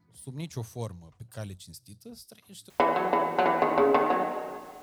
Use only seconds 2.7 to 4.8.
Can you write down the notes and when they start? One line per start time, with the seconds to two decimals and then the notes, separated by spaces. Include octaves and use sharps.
2.80 E3
2.96 F#3
3.13 E3
3.39 F#3
3.46 E3
3.62 D#3
3.78 C#3
3.94 D#3
4.10 F#3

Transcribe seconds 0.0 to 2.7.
sub nicio formă, pe cale cinstită, să trăiești